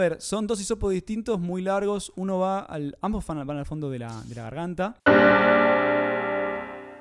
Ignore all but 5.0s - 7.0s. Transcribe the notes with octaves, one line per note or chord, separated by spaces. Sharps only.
A#1 G3 C4 D4 F#6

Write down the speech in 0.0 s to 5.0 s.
ver, son dos hisopos distintos, muy largos. Uno va al. Ambos van, al- van al fondo de la, de la garganta,